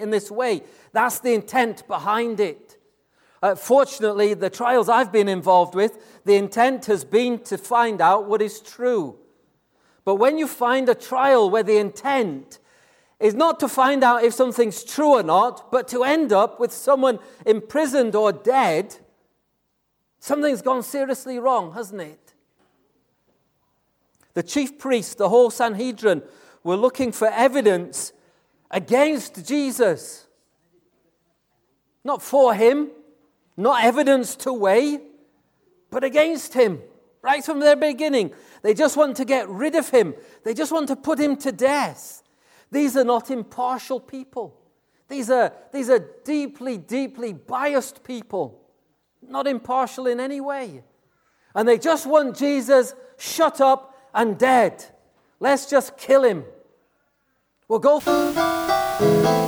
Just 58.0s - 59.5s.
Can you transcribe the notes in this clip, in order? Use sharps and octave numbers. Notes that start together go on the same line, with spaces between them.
C#4 D4 F4
E4 F5 F#5 D6
F#4 E5 G5 D6
G#2 C#3 E3
E3 A3 B3 C4 E4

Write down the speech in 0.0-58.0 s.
in this way. That's the intent behind it. Uh, fortunately, the trials I've been involved with, the intent has been to find out what is true. But when you find a trial where the intent is not to find out if something's true or not, but to end up with someone imprisoned or dead, something's gone seriously wrong, hasn't it? The chief priest, the whole Sanhedrin, were looking for evidence against Jesus. Not for him, not evidence to weigh, but against him. Right from the beginning. They just want to get rid of him, they just want to put him to death. These are not impartial people. These are, these are deeply, deeply biased people, not impartial in any way. And they just want Jesus shut up and dead. Let's just kill him. We'll go